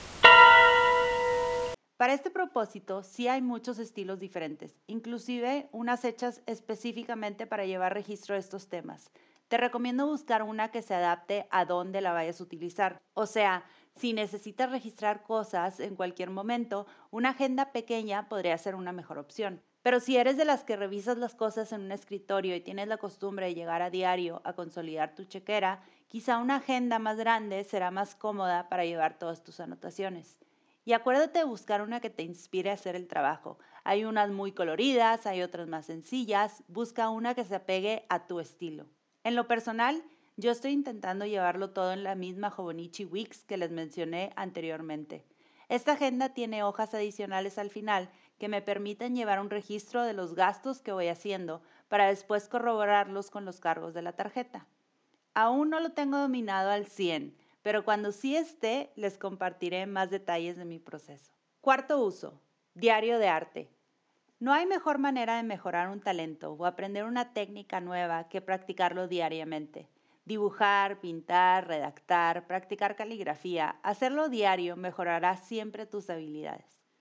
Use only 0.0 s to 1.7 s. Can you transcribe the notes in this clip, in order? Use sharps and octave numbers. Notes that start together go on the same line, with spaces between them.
B4 E5 A#5 B5 F6